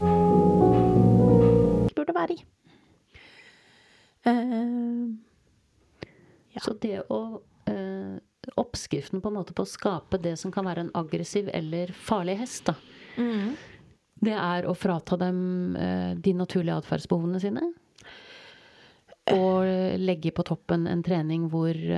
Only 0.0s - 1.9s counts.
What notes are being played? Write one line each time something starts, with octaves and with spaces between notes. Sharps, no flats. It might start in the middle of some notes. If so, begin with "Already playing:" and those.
Already playing: F2 G#4
D#3 F#3 B3
A#1 F#4
A#2 F#3 B3
B4
A#1 A#4
A#2 G#3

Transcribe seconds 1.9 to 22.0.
ikke burde være i. Uh, ja. Så det å uh, Oppskriften på en måte på å skape det som kan være en aggressiv eller farlig hest, da. Mm. Det er å frata dem uh, de naturlige atferdsbehovene sine. Og legge på toppen en trening hvor